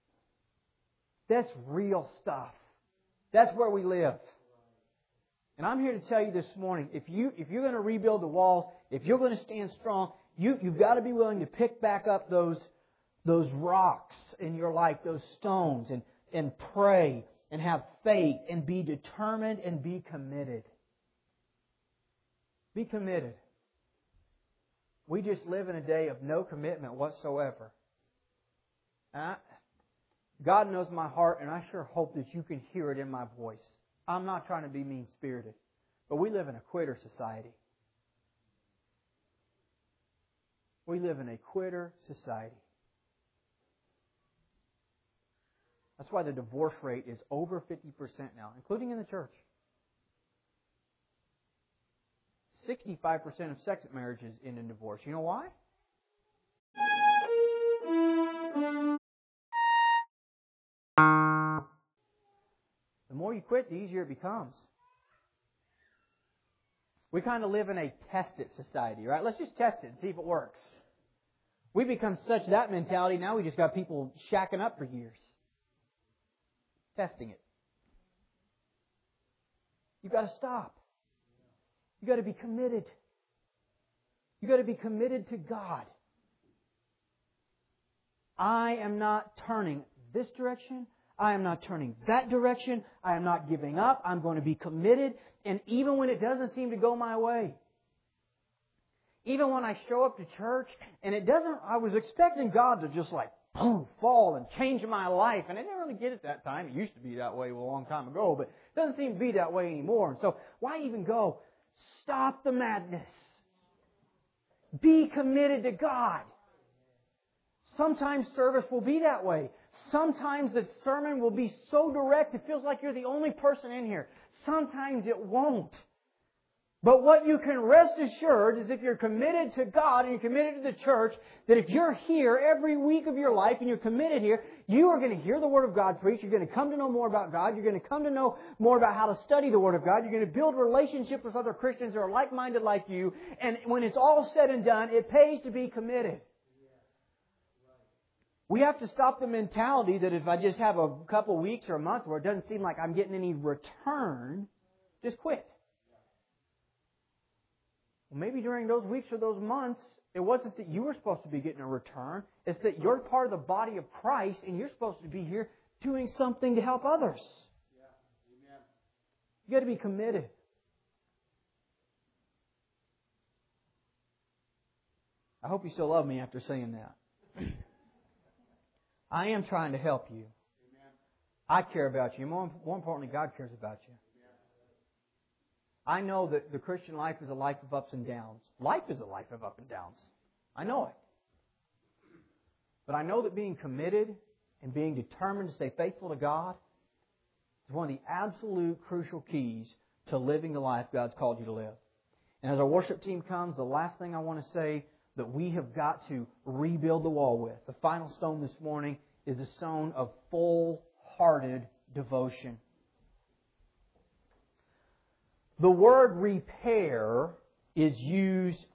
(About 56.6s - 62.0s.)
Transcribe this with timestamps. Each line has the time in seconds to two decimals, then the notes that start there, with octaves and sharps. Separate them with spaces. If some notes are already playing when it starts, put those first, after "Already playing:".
56.80 G#5
57.26 A#4
57.86 E4
58.54 D4
59.54 A#5
60.98 D#3